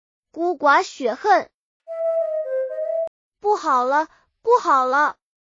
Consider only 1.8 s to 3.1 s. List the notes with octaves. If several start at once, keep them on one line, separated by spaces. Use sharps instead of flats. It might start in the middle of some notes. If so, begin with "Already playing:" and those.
E5
E5
D#5
C5
D#5
D#5
E5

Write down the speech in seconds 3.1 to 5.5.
不好了，不好了！